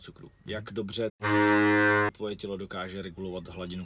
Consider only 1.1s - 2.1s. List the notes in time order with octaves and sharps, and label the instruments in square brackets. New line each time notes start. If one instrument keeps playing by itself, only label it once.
[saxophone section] G#2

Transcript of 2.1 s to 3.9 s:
tvoje tělo dokáže regulovat hladinu